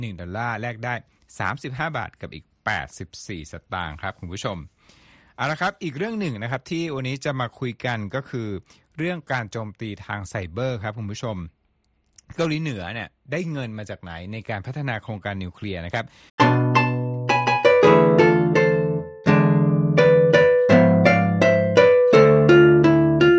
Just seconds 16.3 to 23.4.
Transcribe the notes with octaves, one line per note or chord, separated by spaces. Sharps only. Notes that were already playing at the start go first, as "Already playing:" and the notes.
B2 B3 D4 A5 C6
A5 C6
G#5 B5
G#5 B5
B4 D5
E2 D3 A3 E4 G#4 B4
F4 A4
A4 C5
E2 D3 G#3 D4
B4 D5
B4 D5
G#2 F3 B3 C5 E5
D5 F5
C5 E5
B4 D5
D2 D3 A3 A4 C5
F4
E4
F4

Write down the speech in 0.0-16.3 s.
1 ดอลลาร์แลกได้ 35 บาทกับอีก 84 สตางค์ครับคุณผู้ชม เอาละครับ อีกเรื่องหนึ่งนะครับที่วันนี้จะมาคุยกันก็คือเรื่องการโจมตีทางไซเบอร์ครับคุณผู้ชมเกาหลีเหนือเนี่ยได้เงินมาจากไหนในการพัฒนาโครงการนิวเคลียร์นะครับ